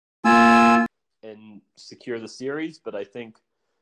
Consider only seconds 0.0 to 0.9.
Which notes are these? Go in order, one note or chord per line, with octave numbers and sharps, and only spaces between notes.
A#3 F4 G#5 E6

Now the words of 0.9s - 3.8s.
and secure the series, but I think